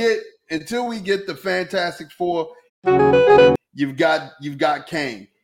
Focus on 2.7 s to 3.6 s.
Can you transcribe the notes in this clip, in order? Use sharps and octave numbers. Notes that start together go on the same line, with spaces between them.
D#2 C#3 F#3 F#4
G#4
B4
D#2 C#3 F#3 G#4
B4